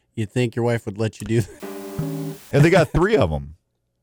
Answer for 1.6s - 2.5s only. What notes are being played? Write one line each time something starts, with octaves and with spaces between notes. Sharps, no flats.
G3 G#3 D4
D#3 C#4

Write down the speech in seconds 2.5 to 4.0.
and they got three of them.